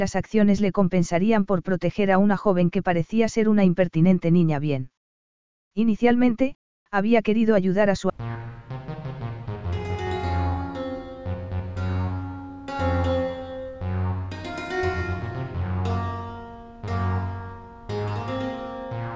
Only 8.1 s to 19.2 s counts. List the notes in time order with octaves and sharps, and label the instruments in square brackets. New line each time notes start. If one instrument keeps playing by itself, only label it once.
[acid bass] A#2
C3
D#3
C3
A#2
G#2
F2
[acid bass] F#2 [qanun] G#4
[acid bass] F#2 [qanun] G#4
[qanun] F#4
[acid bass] F#2
[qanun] F4
[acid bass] F2 [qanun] C#4
[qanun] C4
[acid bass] F#2
F#2
[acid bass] F#2 [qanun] C#4
[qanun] C#4
[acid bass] F2 [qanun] C4
[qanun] C4
[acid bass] F#2
[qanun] D#4
F4
F4
F#4
[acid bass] F2 [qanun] F4
[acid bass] F2
F#2
A#2
C3
F2
F#2
[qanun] A#3
[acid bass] G#2
[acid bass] F#2 [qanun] A#3
[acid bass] G#2 [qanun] G#3
[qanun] G#3
A#3
C4
A#3
[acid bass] A#2